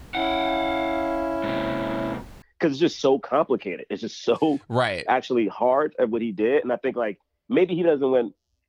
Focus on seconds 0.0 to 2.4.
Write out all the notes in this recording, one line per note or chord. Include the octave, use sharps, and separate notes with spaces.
C#4 E4 F5 F#5
G#2 C3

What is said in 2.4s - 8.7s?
because it's just so complicated. It's just so Right. actually hard at what he did. And I think like maybe he doesn't win